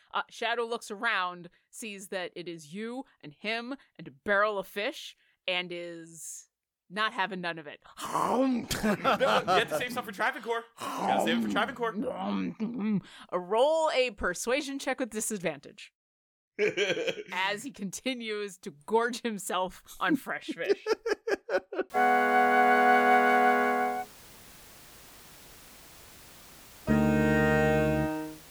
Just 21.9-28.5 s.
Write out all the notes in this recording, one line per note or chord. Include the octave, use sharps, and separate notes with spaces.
G#3 B3 B4 C#5 F5 F#5
D2 D#3 A3 D#4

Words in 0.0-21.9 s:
Uh, Shadow looks around, sees that it is you and him and a barrel of fish, and is not having none of it. No, you have to save some for Travancore. Gotta save it for Travancore. A roll a persuasion check with disadvantage as he continues to gorge himself on fresh fish.